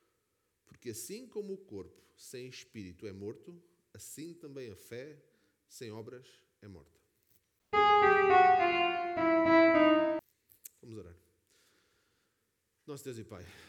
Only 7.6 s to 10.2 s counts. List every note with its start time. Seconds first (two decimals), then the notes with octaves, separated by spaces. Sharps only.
7.73 G#4
8.03 G4
8.30 F#4
8.59 F4
9.17 E4
9.46 E4
9.75 D#4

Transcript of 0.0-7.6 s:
Porque assim como o corpo sem espírito é morto, assim também a fé sem obras é morta.